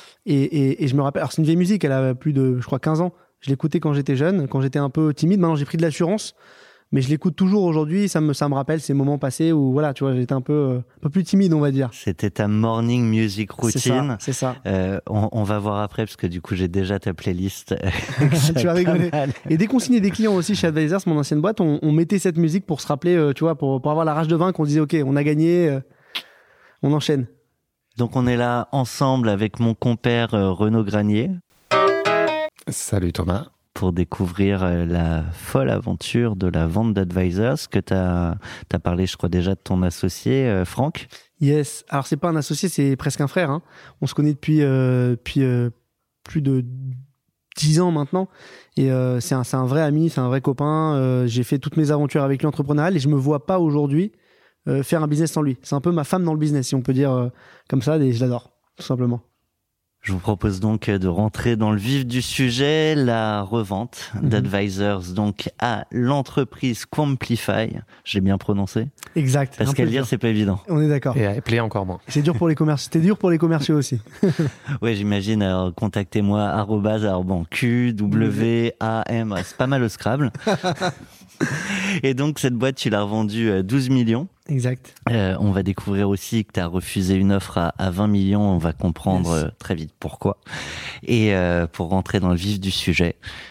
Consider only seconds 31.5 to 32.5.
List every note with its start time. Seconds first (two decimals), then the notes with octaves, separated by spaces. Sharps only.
31.71 F#3 D#4 G4
31.87 E4
32.05 E3 G#3 E4
32.27 D#4